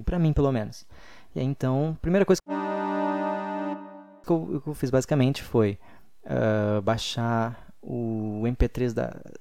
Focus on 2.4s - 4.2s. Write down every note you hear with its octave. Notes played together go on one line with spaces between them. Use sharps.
G3 D4 D#4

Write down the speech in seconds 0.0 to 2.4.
para mim pelo menos. E aí, então, a primeira coisa